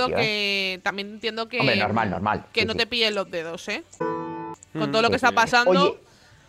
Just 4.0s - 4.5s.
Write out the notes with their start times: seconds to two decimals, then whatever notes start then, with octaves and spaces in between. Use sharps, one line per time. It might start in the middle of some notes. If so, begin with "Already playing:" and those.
Already playing: E3 B3 A4 B4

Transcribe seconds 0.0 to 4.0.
juicio, ¿eh? que también entiendo que Hombre, normal, normal, que sí, no sí. te pillen los dedos, ¿eh?